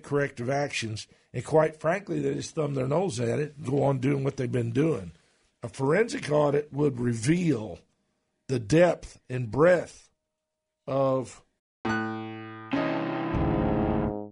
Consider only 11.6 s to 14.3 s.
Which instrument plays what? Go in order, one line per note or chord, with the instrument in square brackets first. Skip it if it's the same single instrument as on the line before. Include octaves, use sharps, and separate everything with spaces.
[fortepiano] A2 F#6
[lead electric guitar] C3 E3 [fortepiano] C#4 D#5
[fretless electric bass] D#1 A1 D2 [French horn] G#2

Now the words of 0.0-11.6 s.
corrective actions, and quite frankly, they just thumb their nose at it and go on doing what they've been doing. A forensic audit would reveal the depth and breadth of